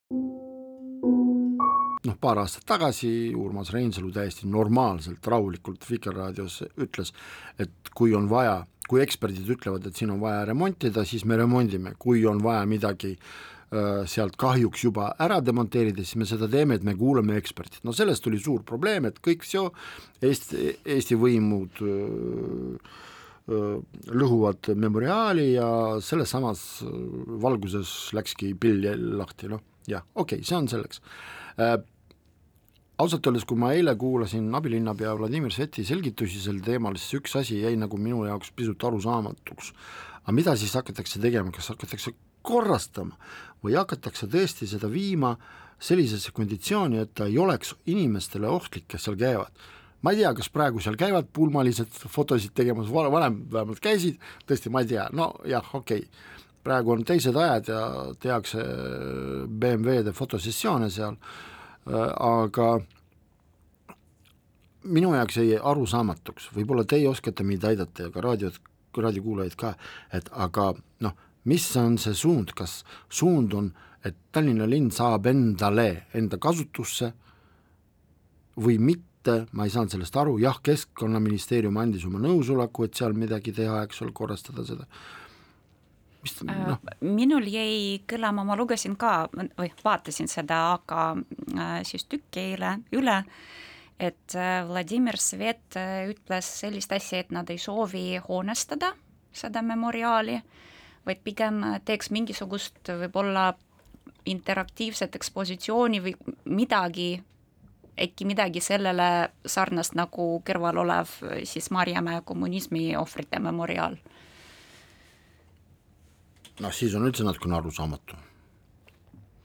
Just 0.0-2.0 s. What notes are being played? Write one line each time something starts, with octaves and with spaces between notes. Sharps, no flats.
C4
B3
C#6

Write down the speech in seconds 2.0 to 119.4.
noh, paar aastat tagasi Urmas Reinsalu täiesti normaalselt, rahulikult Vikerraadios ütles, et kui on vaja kui eksperdid ütlevad, et siin on vaja remontida, siis me remondime, kui on vaja midagi äh, sealt kahjuks juba ära demonteerida, siis me seda teeme, et me kuulame eksperdid, no sellest tuli suur probleem, et kõik see Eesti, Eesti võimud öö, öö, lõhuvad memoriaali ja selles samas valguses läkski pill lahti, noh. Jah, okei okay,, see on selleks. Äh, ausalt öeldes, kui ma eile kuulasin abilinnapea Vladimir Sveti selgitusi sel teemal, siis üks asi jäi nagu minu jaoks pisut arusaamatuks. aga mida siis hakatakse tegema, kas hakatakse korrastama? Või hakatakse tõesti seda viima sellisesse konditsiooni, et ta ei oleks inimestele ohtlik, kes seal käivad? Ma ei tea, kas praegu seal käivad pulmalised fotosid tegemas, varem vähemalt käisid, tõesti, ma ei tea, no jah, okei. Okay., praegu on teised ajad ja tehakse BMW-de fotosessioone seal aga minu jaoks jäi arusaamatuks, võib-olla teie oskate mind aidata ja ka raadiot, raadiokuulajaid ka, et aga noh, mis on see suund, kas suund on, et Tallinna linn saab endale, enda kasutusse või mitte, ma ei saanud sellest aru, jah, Keskkonnaministeerium andis oma nõusoleku, et seal midagi teha, eks ole, korrastada seda mis no. Äh, minul jäi kõlama, ma lugesin ka või vaatasin seda, aga äh, siis tükki eile üle, et äh, Vladimir Svet ütles sellist asja, et nad ei soovi hoonestada seda memoriaali, vaid pigem teeks mingisugust võib-olla interaktiivset ekspositsiooni või midagi, äkki midagi sellele sarnast nagu kõrval olev siis Maarjamäe kommunismi ohvrite memoriaal noh, siis on üldse natukene arusaamatu.